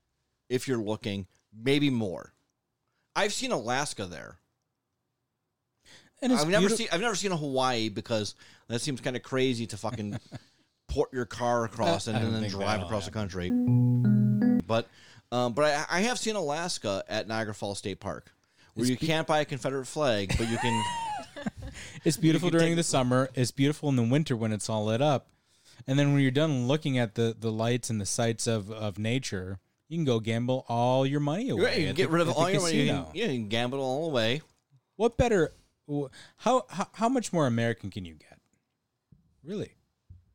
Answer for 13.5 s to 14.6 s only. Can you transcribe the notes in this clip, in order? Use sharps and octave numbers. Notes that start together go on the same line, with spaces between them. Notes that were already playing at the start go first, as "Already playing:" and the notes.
Already playing: B3
B2
G#3
B3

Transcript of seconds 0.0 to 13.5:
If you're looking, maybe more. I've seen Alaska there. And it's I've never beauti- seen I've never seen a Hawaii because that seems kind of crazy to fucking port your car across and, don't then drive across the country.